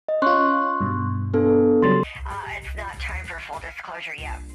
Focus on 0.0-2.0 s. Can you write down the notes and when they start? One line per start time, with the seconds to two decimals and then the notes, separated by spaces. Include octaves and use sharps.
0.08 D#5
0.22 C#4 F4 C6 C#6 F#6
0.81 G2 B2
1.34 B3 D4 A4
1.82 C#3 F#3 G3 C6 A6